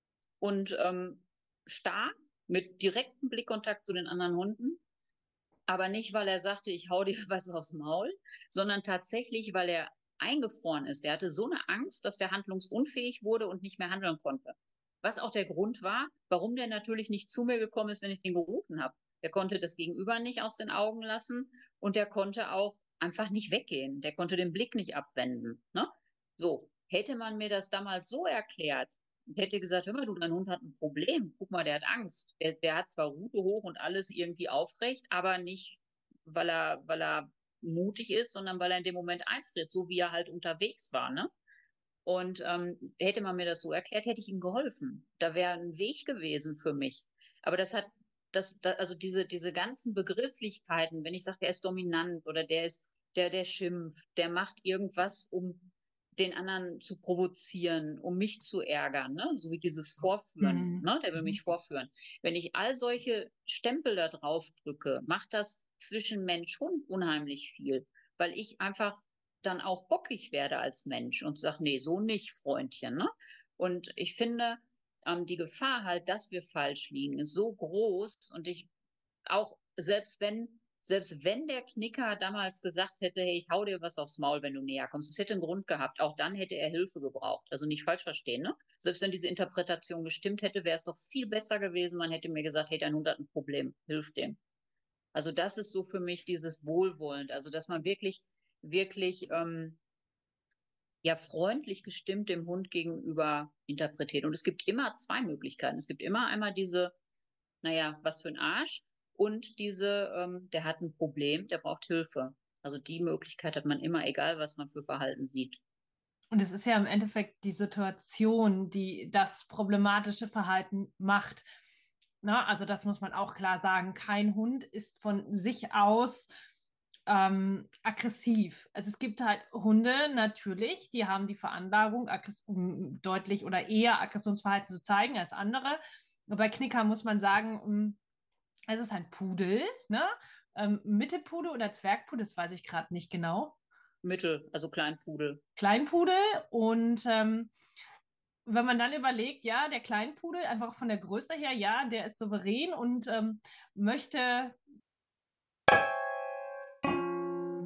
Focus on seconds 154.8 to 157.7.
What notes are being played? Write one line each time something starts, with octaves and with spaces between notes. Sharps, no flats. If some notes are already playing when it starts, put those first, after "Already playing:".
C5 C#5 E5 G5 G#5
F3 C#4